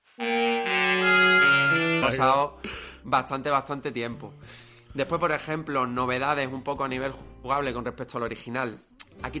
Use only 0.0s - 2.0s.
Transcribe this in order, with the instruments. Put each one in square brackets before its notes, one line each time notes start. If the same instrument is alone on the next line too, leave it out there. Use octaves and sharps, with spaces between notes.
[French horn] A#2 [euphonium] A#3 [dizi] G5
[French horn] D3 [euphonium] F#3
[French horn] G#4 [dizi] F6
[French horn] A#2 [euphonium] C#3
[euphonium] E3 [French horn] D4